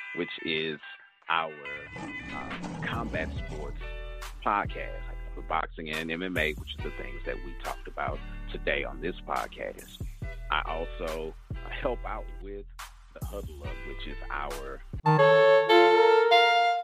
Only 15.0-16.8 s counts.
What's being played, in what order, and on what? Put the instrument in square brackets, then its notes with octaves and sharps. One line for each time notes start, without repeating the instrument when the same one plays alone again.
[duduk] D#3 [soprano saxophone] A5
[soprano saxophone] A4 [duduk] C#5
[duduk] F4 [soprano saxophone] A4
[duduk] A#4
[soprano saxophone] F5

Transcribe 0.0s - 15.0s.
which is our um, combat sports podcast, like boxing and MMA, which are the things that we talked about today on this podcast. I also help out with the Huddle Up, which is our